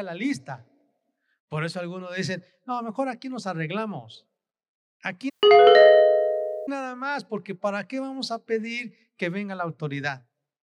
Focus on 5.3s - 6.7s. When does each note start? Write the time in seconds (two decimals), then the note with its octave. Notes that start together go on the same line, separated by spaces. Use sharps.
5.43 G#4
5.51 F5
5.59 B4
5.67 A4
5.75 D#5